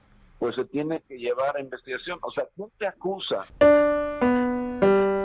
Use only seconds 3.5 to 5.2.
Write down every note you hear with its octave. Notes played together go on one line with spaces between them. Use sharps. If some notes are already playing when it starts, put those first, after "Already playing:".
D4
B3
G3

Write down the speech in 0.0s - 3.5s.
pues se tiene que llevar a investigación. O sea, ¿quién te acusa?